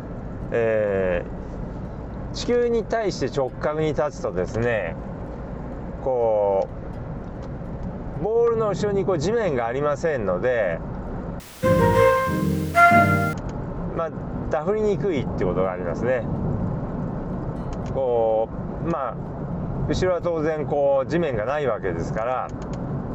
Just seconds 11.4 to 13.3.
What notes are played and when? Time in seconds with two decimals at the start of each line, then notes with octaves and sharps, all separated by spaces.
11.63 A1 G2 F3 C5
11.79 A#4
11.94 C5
12.26 F2 D#3 G3
12.75 F5
12.91 G2 D#3 A#3 D#4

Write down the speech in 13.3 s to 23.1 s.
まあ、ダフりにくいってことがありますね。こうまあ後ろは当然こう地面がないわけですから、